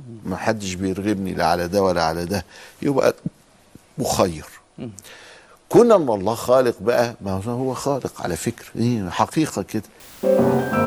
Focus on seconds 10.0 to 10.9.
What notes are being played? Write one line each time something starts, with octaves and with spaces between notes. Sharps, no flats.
G3 C4 C5 C#5
F#1 C2 B3 G4 B4 C#5
G6
G#1 G#2 A#3 C5 E6 D7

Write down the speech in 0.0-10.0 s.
ما حدش بيرغمني لا على ده ولا على ده. يبقى مخير. كون ان الله خالق بقى ما هو خالق على فكرة. إيه حقيقة كده.